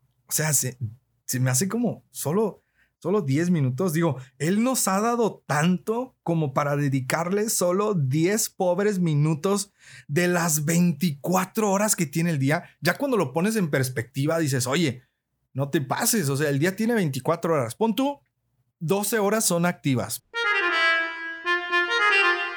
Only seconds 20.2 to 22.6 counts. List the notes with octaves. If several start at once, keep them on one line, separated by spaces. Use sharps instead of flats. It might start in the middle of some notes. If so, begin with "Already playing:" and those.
A#4
G#4
G4
F4
E4
F4
F4
A#4
G#4
G4
F4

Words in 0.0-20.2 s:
o sea, se, se me hace como solo solo 10 minutos. Digo, Él nos ha dado tanto como para dedicarle solo 10 pobres minutos de las 24 horas que tiene el día. Ya cuando lo pones en perspectiva, dices, oye, no te pases. O sea, el día tiene 24 horas. Pon tú, 12 horas son activas.